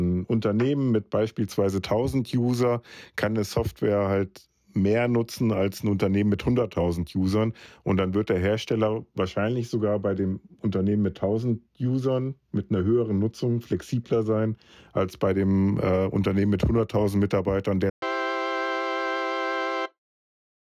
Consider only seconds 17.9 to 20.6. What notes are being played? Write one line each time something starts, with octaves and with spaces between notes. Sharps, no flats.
E4 G4 C5